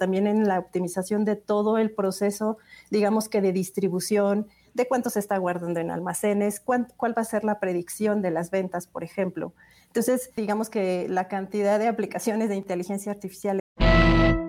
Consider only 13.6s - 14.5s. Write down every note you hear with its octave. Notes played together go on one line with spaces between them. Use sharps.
F1 A#2 E3 F3 E4 E5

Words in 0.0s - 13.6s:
también en la optimización de todo el proceso, digamos que de distribución, de cuánto se está guardando en almacenes, cuál, va a ser la predicción de las ventas, por ejemplo. Entonces, digamos que la cantidad de aplicaciones de inteligencia artificial